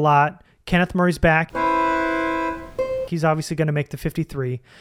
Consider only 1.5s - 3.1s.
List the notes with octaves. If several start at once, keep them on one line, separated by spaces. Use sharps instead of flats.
C#4 E4 B4 C5
C5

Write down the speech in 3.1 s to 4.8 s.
He's obviously going to make the 53.